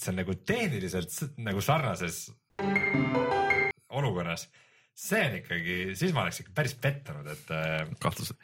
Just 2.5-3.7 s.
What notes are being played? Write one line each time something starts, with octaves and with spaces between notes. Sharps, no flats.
G3
C7
C3
B4
G4
C7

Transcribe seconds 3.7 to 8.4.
olukorras, see on ikkagi, siis ma oleks ikka päris pettunud, et äh, kahtlused.